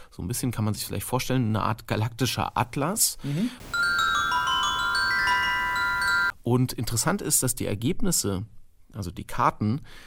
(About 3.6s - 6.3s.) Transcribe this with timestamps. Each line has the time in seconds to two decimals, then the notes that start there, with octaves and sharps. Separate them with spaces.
3.74 F6
3.83 G6
3.99 E6
4.15 D6
4.32 B5
4.47 C6
4.63 D6
4.79 F6
4.95 G6
5.11 B6
5.19 A6
5.27 B5 B6
5.43 B5 B6
5.76 F6
6.02 G6
6.08 F6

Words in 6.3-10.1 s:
Und interessant ist, dass die Ergebnisse also die Karten,